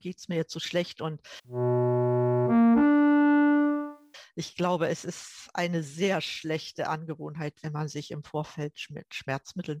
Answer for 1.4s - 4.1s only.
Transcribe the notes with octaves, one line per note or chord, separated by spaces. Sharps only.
B2
A#3
D4